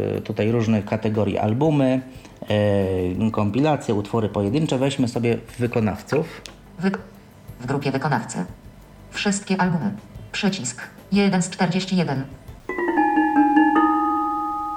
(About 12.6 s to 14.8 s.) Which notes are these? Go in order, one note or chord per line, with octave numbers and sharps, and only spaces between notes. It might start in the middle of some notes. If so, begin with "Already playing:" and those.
F#4
F4
E4
D#4 G#5
D#4
D4 G#5
D#4
E4 D#6